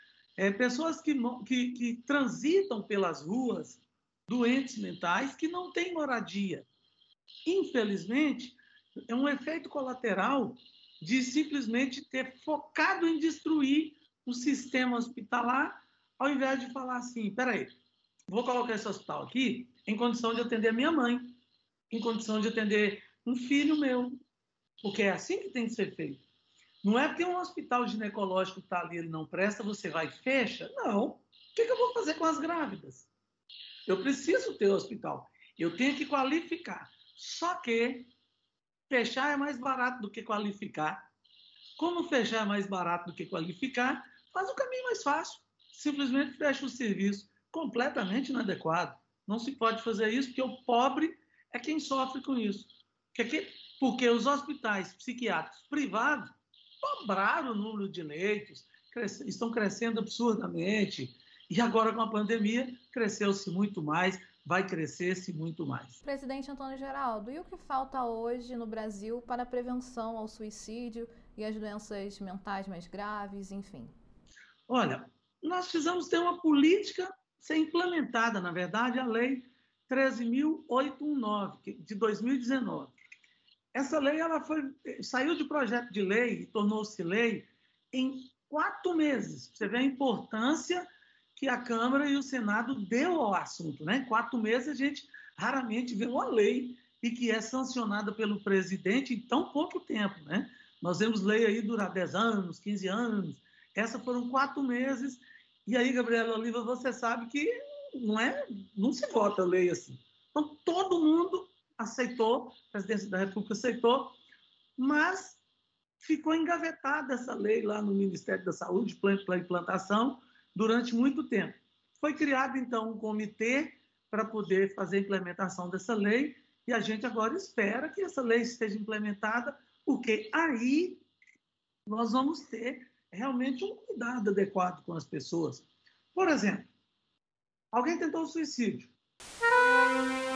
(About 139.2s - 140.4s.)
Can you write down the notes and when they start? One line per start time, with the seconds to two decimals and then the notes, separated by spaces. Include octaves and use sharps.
139.42 A#4
139.51 C4 B4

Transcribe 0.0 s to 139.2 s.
É, pessoas que, que, que transitam pelas ruas, doentes mentais, que não têm moradia. Infelizmente, é um efeito colateral de simplesmente ter focado em destruir o sistema hospitalar, ao invés de falar assim: peraí, vou colocar esse hospital aqui em condição de atender minha mãe, em condição de atender um filho meu, porque é assim que tem que ser feito. Não é porque um hospital ginecológico está ali, ele não presta, você vai e fecha. Não. O que, que eu vou fazer com as grávidas? Eu preciso ter hospital. Eu tenho que qualificar. Só que fechar é mais barato do que qualificar. Como fechar é mais barato do que qualificar, faz o caminho mais fácil. Simplesmente fecha o serviço completamente inadequado. Não se pode fazer isso, porque o pobre é quem sofre com isso. Porque porque os hospitais psiquiátricos privados dobraram o número de leitos, estão crescendo absurdamente, e agora com a pandemia cresceu-se muito mais, vai crescer-se muito mais. Presidente Antônio Geraldo, e o que falta hoje no Brasil para a prevenção ao suicídio e às doenças mentais mais graves, enfim? Olha, nós precisamos ter uma política ser implementada, na verdade, a Lei 13.819, de 2019. Essa lei ela foi, saiu de projeto de lei e tornou-se lei em quatro meses. Você vê a importância que a Câmara e o Senado deu ao assunto. Né? Em quatro meses, a gente raramente vê uma lei e que é sancionada pelo presidente em tão pouco tempo. Né? Nós vemos lei aí durar 10 anos, 15 anos. Essa foram quatro meses. E aí, Gabriela Oliva, você sabe que não, é, não se vota lei assim. Então, todo mundo aceitou, a presidência da República aceitou, mas ficou engavetada essa lei lá no Ministério da Saúde para implantação durante muito tempo. Foi criado, então, um comitê para poder fazer a implementação dessa lei e a gente agora espera que essa lei esteja implementada, porque aí nós vamos ter realmente um cuidado adequado com as pessoas. Por exemplo, alguém tentou suicídio,